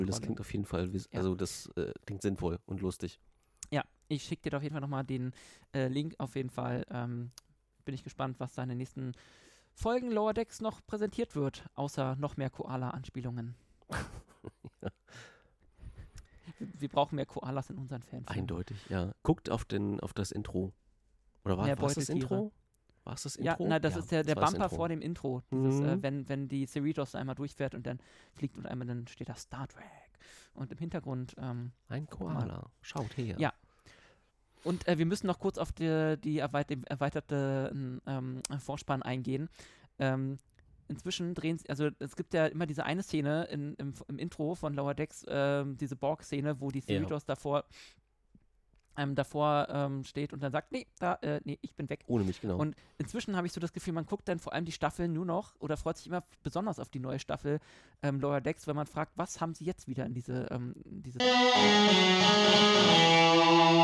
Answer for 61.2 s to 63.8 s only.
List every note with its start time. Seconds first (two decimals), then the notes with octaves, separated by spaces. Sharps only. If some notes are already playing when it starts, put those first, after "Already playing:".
Already playing: B3
61.56 G#3
61.88 F#3
62.20 G#3
62.44 F#3
62.54 G#3
62.75 F#3
62.86 E3